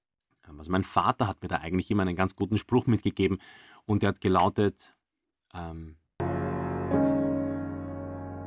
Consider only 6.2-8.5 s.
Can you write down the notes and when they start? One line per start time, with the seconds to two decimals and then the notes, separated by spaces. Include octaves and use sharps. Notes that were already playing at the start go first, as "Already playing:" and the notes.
Already playing: F#1 F#2 C#3 F3
6.91 D#3 G#3 C#4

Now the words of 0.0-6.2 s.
Ähm, also mein Vater hat mir da eigentlich immer einen ganz guten Spruch mitgegeben und der hat gelautet, ähm,